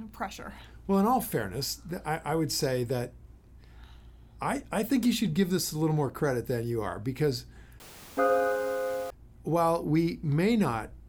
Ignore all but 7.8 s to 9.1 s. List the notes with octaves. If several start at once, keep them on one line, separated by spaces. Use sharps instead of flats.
C#4 G#4 C5 F5 D#6 F#6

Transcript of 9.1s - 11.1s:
while we may not